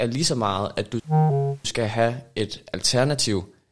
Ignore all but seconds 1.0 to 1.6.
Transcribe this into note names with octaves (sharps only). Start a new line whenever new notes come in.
D#3
C#3